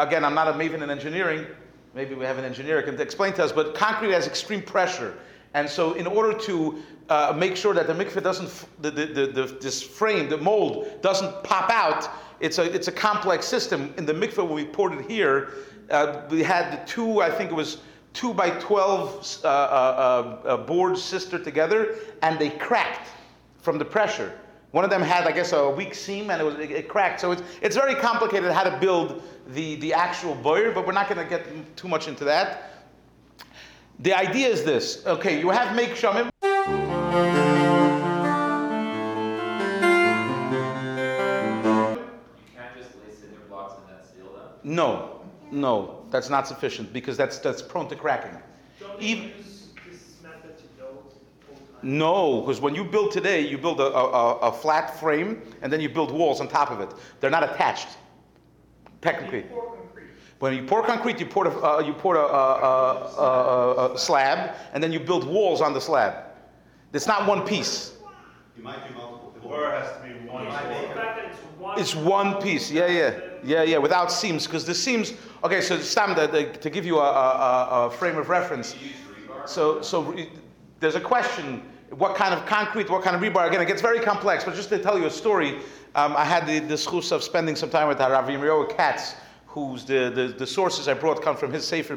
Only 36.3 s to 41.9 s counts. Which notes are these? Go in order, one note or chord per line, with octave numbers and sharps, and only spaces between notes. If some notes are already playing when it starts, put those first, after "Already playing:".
G4
D2
F3
F3
D3
F3
D3
F3
D4
A3
A3
A2
A3
F4
G3
F4
A2
C3
C3
C3
C4
G3
A2
A2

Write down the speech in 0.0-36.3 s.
again, I'm not a maven in engineering, maybe we have an engineer who can explain to us, but concrete has extreme pressure. And so, in order to uh, make sure that the mikveh doesn't, f- the, the, the, the, this frame, the mold, doesn't pop out, it's a, it's a complex system. In the mikveh, when we poured it here, uh, we had the two, I think it was two by 12 uh, uh, uh, uh, boards sistered together, and they cracked from the pressure. One of them had, I guess, a weak seam and it was it, it cracked. So it's it's very complicated how to build the the actual boiler, but we're not going to get too much into that. The idea is this: okay, you have mei geshamim.